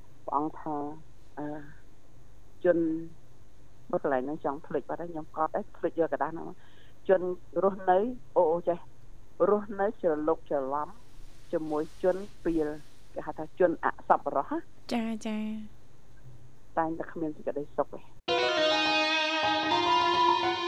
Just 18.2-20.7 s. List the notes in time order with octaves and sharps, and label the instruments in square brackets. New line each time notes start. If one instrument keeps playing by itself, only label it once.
[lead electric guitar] F4 [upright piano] B4
[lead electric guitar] F#4 [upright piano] D#5
[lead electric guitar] F4
[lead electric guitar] D#4 [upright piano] D#5
[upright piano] G#5
G#5
G#5
G#5
[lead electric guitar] F4 [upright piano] A#5
[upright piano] B5
B5
B5
A#5
F#5